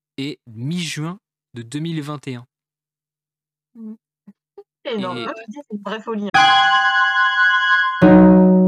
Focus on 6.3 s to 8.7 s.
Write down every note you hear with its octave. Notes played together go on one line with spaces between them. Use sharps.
G5 G#5 C6 D#6 F#6 G#6
F#3 D#4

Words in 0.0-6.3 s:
et mi-juin de 2021. C'est énorme, c'est une vraie folie.